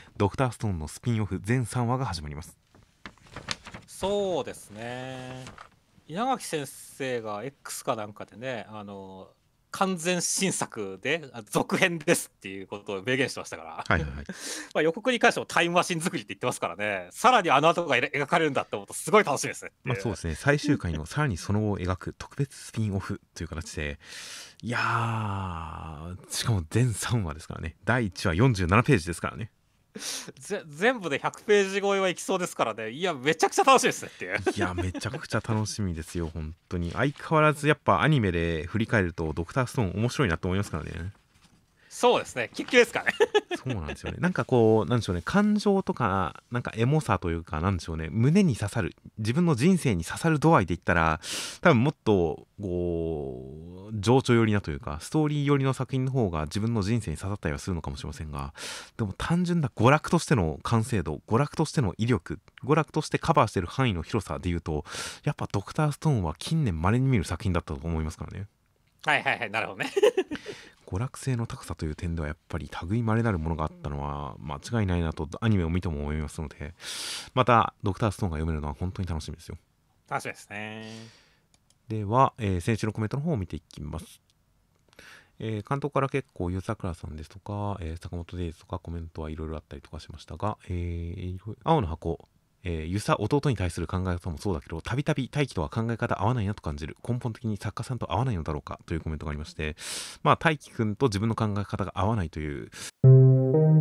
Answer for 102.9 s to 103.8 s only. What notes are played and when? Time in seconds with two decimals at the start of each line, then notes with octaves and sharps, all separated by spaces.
103.04 C3
103.54 D#3